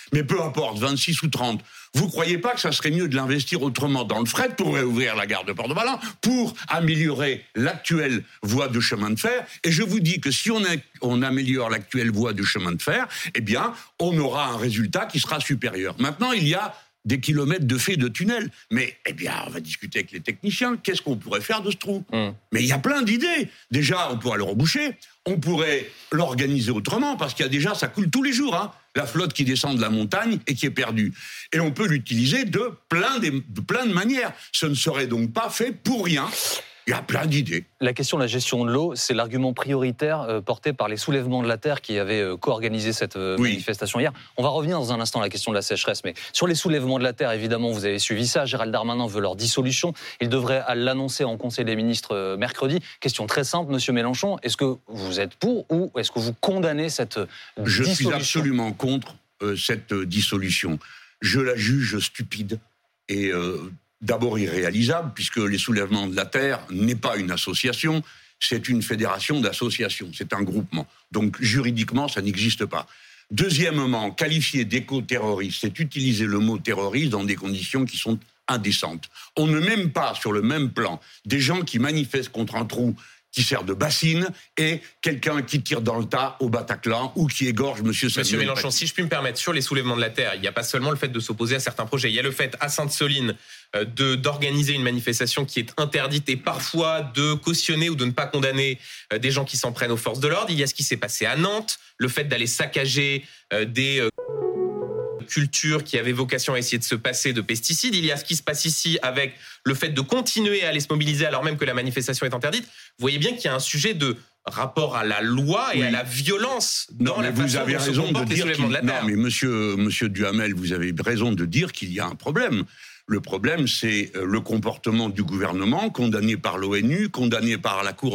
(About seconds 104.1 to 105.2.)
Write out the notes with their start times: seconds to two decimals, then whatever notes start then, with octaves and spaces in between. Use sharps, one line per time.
104.18 B4
104.28 C#3 A4
104.36 G#4
104.42 F#4
104.55 G#3 B3 F#4
104.69 G#4
104.82 B2 B4
104.90 A4
104.98 B4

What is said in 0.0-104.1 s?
mais peu importe, 26 ou 30. Vous croyez pas que ça serait mieux de l'investir autrement dans le fret pour réouvrir la gare de Port-de-Valent, pour améliorer l'actuelle voie de chemin de fer Et je vous dis que si on, on améliore l'actuelle voie de chemin de fer, eh bien, on aura un résultat qui sera supérieur. Maintenant, il y a des kilomètres de fait de tunnels. Mais, eh bien, on va discuter avec les techniciens. Qu'est-ce qu'on pourrait faire de ce trou hum. Mais il y a plein d'idées. Déjà, on pourrait le reboucher. On pourrait l'organiser autrement, parce qu'il y a déjà, ça coule tous les jours, hein, la flotte qui descend de la montagne et qui est perdue. Et on peut l'utiliser de plein de, manières. Ce ne serait donc pas fait pour rien. Il y a plein d'idées. La question de la gestion de l'eau, c'est l'argument prioritaire euh, porté par les soulèvements de la Terre qui avaient euh, co-organisé cette euh, manifestation hier. On va revenir dans un instant à la question de la sécheresse, mais sur les soulèvements de la Terre, évidemment, vous avez suivi ça. Gérald Darmanin veut leur dissolution. Il devrait l'annoncer en Conseil des ministres mercredi. Question très simple, Monsieur Mélenchon, est-ce que vous êtes pour ou est-ce que vous condamnez cette Je dissolution suis absolument contre euh, cette dissolution. Je la juge stupide et d'abord irréalisable, puisque les soulèvements de la Terre n'est pas une association, c'est une fédération d'associations, c'est un groupement. Donc juridiquement, ça n'existe pas. Deuxièmement, qualifier d'éco-terroriste, c'est utiliser le mot terroriste dans des conditions qui sont indécentes. On ne même pas sur le même plan des gens qui manifestent contre un trou qui sert de bassine et quelqu'un qui tire dans le tas au Bataclan ou qui égorge Monsieur Monsieur Mélenchon, si je puis me permettre, sur les soulèvements de la terre, il n'y a pas seulement le fait de s'opposer à certains projets, il y a le fait à Sainte-Soline de d'organiser une manifestation qui est interdite et parfois de cautionner ou de ne pas condamner euh, des gens qui s'en prennent aux forces de l'ordre. Il y a ce qui s'est passé à Nantes, le fait d'aller saccager euh, des